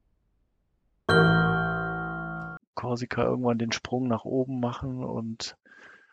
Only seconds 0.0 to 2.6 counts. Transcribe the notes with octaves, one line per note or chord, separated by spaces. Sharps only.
A1 A#4 C#6 F6 G6 G7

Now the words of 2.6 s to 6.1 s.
Korsika irgendwann den Sprung nach oben machen und